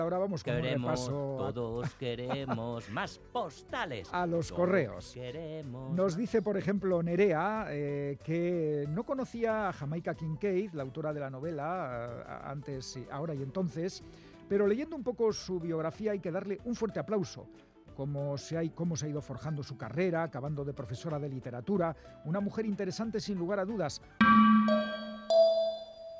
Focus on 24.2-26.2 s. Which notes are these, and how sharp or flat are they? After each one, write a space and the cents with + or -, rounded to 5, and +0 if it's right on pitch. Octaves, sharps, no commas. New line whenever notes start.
A3 -30
D#5 -10
E5 +0